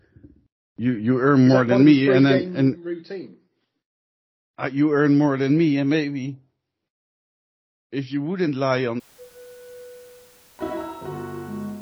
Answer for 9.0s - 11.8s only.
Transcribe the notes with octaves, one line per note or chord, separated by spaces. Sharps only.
B4
E4 F#4 D#5 B5
E5 A#5 E6
G1 F4 F#4
G#3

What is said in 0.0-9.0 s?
you you earn more than part of his me, and then and routine. uh, you earn more than me, and maybe if you wouldn't lie on